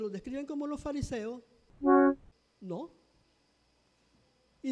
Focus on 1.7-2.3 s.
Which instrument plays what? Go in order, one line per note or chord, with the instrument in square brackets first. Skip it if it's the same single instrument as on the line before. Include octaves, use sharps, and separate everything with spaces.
[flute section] C#4 F#4 C#5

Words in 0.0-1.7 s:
los describen como los fariseos,